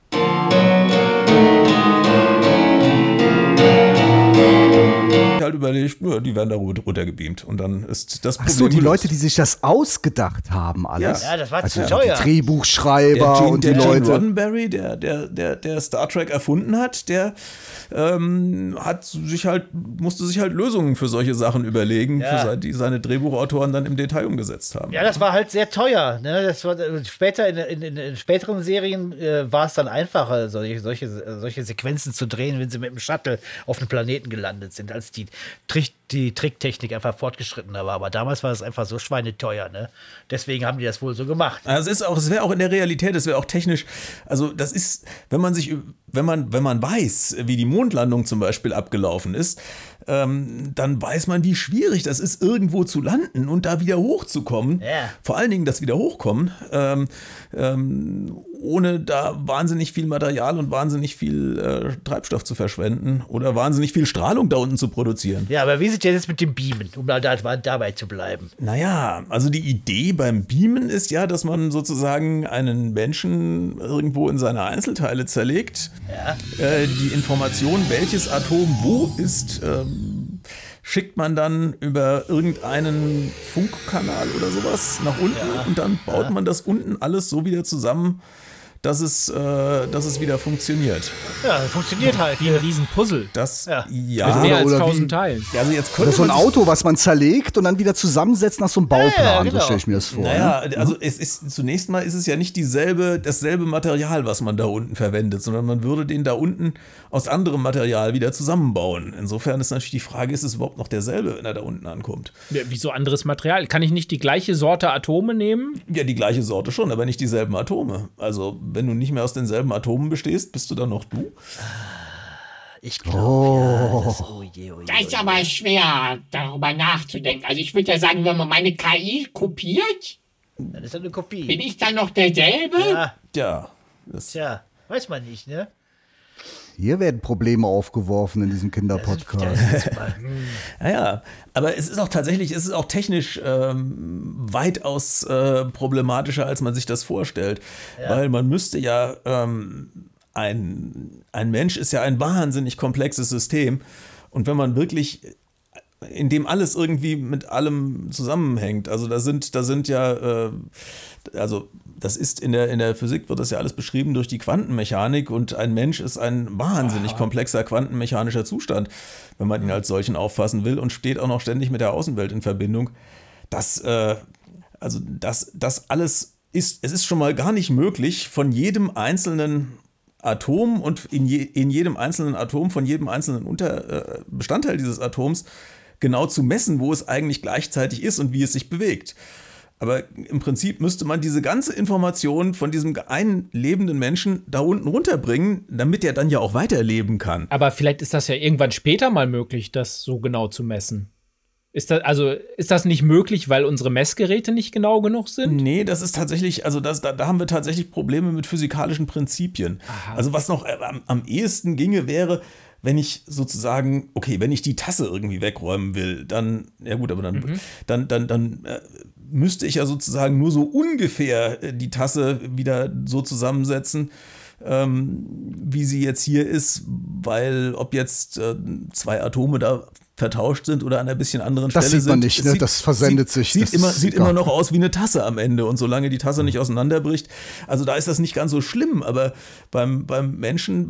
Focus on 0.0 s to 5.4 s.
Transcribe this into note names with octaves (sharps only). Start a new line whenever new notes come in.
D3 F3 A#3
B2 F#3 B3
F#3 A#3 D4
D#3 F#3 A3
D#3 G#3 B3
A2 F3 A#3 D4
D#3 F#3 A3 C#4 E4
C3 E3 A3
C#3 F3 A#3
C#3 F#3 A#3 D4
A#2 F#3 B3 E4
A#2 G3 A#3 C#4 E4
A2 F3 A#3
D3 F#3 A#3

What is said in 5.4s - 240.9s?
halt überlegt, ja, die werden da runter- runtergebeamt und dann ist das Ach so, die gelöst. Leute, die sich das ausgedacht haben, alles. Ja, das war also zu teuer. Die Drehbuchschreiber der Gene, und die der Gene Leute. Roddenberry, der, der, der, der Star Trek erfunden hat, der ähm, hat sich halt, musste sich halt Lösungen für solche Sachen überlegen, Ja. für se- die seine Drehbuchautoren dann im Detail umgesetzt haben. Ja, das war halt sehr teuer. Ne? Das war, äh, später in, in, in, späteren Serien äh, war es dann einfacher, solche, solche, solche Sequenzen zu drehen, wenn sie mit dem Shuttle auf den Planeten gelandet sind, als die, Trick, die Tricktechnik einfach fortgeschrittener war. Aber damals war es einfach so schweineteuer. Ne? Deswegen haben die das wohl so gemacht. Also es ist auch, es wäre auch in der Realität, es wäre auch technisch, also das ist, wenn man sich, wenn man, wenn man weiß, wie die Mondlandung zum Beispiel abgelaufen ist, ähm, dann weiß man, wie schwierig das ist, irgendwo zu landen und da wieder hochzukommen. Ja. Vor allen Dingen das wieder hochkommen, ähm, ähm, ohne da wahnsinnig viel Material und wahnsinnig viel äh, Treibstoff zu verschwenden oder wahnsinnig viel Strahlung da unten zu produzieren. Ja, aber wie sieht das jetzt mit dem Beamen, um da, da, dabei zu bleiben? Naja, also die Idee beim Beamen ist ja, dass man sozusagen einen Menschen irgendwo in seine Einzelteile zerlegt. Äh, die Information, welches Atom wo ist, ähm, schickt man dann über irgendeinen Funkkanal oder sowas nach unten und dann baut man das unten alles so wieder zusammen, dass es, äh, dass es wieder funktioniert. Ja, funktioniert halt. Wie ein Riesenpuzzle. Das, Ja. ja. Mit mehr als tausend Teilen. also jetzt Oder könnte so ein Auto, was man zerlegt und dann wieder zusammensetzt nach so einem Bauplan. Ja, ja, genau. So stelle ich mir das vor. Naja, ne? also es ist zunächst mal ist es ja nicht dieselbe, dasselbe Material, was man da unten verwendet, sondern man würde den da unten aus anderem Material wieder zusammenbauen. Insofern ist natürlich die Frage, ist es überhaupt noch derselbe, wenn er da unten ankommt? Ja, Wieso anderes Material? Kann ich nicht die gleiche Sorte Atome nehmen? Ja, die gleiche Sorte schon, aber nicht dieselben Atome. Also, wenn du nicht mehr aus denselben Atomen bestehst, bist du dann noch du? Ich glaube, ja, das, oh je, oh je, Das ist oh je. aber schwer, darüber nachzudenken. Also ich würde ja sagen, wenn man meine KI kopiert, Das ist ja eine bin Kopie. ich dann noch derselbe? Ja, Ja. Das, tja, weiß man nicht, ne? Hier werden Probleme aufgeworfen in diesem Kinderpodcast. Das ist mal- ja, ja, aber es ist auch tatsächlich, es ist auch technisch ähm, weitaus äh, problematischer, als man sich das vorstellt. Weil man müsste ja, ähm, ein, ein Mensch ist ja ein wahnsinnig komplexes System. Und wenn man wirklich in dem alles irgendwie mit allem zusammenhängt. Also da sind, da sind ja, äh, also das ist in der, in der Physik wird das ja alles beschrieben durch die Quantenmechanik und ein Mensch ist ein wahnsinnig komplexer quantenmechanischer Zustand, wenn man ihn als solchen auffassen will und steht auch noch ständig mit der Außenwelt in Verbindung. Das, äh, also das, das alles ist, es ist schon mal gar nicht möglich, von jedem einzelnen Atom und in, je, in jedem einzelnen Atom, von jedem einzelnen Unter, äh, Bestandteil dieses Atoms genau zu messen, wo es eigentlich gleichzeitig ist und wie es sich bewegt. Aber im Prinzip müsste man diese ganze Information von diesem einen lebenden Menschen da unten runterbringen, damit er dann ja auch weiterleben kann. Aber vielleicht ist das ja irgendwann später mal möglich, das so genau zu messen. Ist das, also, ist das nicht möglich, weil unsere Messgeräte nicht genau genug sind? Nee, das ist tatsächlich, also das, da, da haben wir tatsächlich Probleme mit physikalischen Prinzipien. Also was noch am, am ehesten ginge, wäre, wenn ich sozusagen, okay, wenn ich die Tasse irgendwie wegräumen will, dann, ja gut, aber dann, dann, dann, dann äh, müsste ich ja sozusagen nur so ungefähr äh, die Tasse wieder so zusammensetzen, ähm, wie sie jetzt hier ist, weil ob jetzt äh, zwei Atome da vertauscht sind oder an einer bisschen anderen Das Stelle sieht man sind. nicht, ne? Sieht, Das versendet sieht, sich. Sieht, Das immer, sieht immer noch aus wie eine Tasse am Ende und solange die Tasse nicht auseinanderbricht, also da ist das nicht ganz so schlimm, aber beim, beim Menschen,